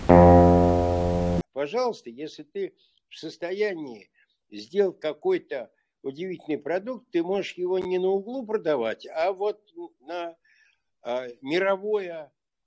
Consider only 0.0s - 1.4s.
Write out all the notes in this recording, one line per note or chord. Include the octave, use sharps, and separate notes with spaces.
F2